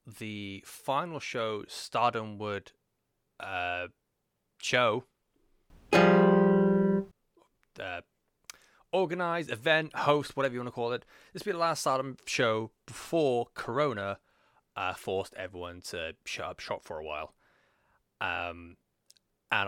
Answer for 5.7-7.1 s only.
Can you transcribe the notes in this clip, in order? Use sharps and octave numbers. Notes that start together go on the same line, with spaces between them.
F3 G3 G#4